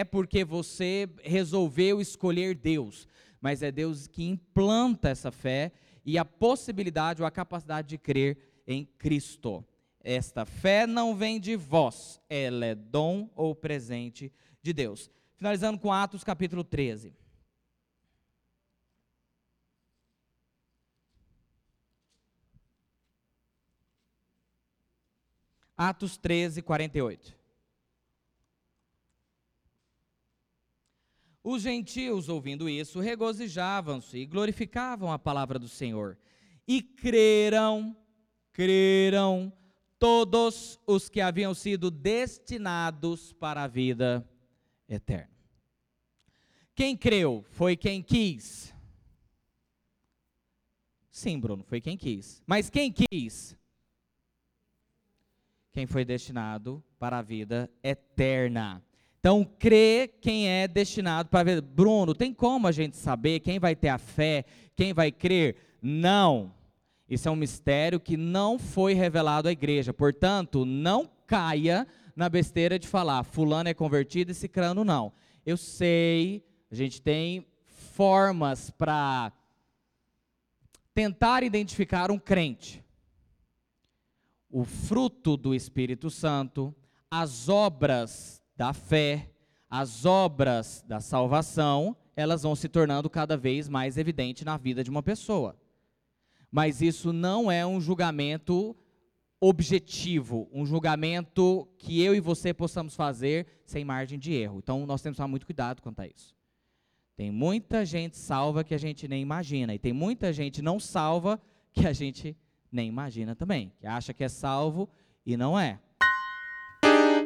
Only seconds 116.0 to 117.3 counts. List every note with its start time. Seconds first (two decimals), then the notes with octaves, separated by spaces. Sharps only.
116.01 C6 F#6 A#6
116.83 D4 D#4 G4 G#4